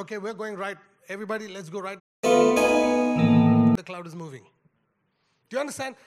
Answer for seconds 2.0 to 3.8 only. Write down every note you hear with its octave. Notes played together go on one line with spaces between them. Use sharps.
A3 B3 F4
B3 D#4 G#5
A2 D#3 E3 A#3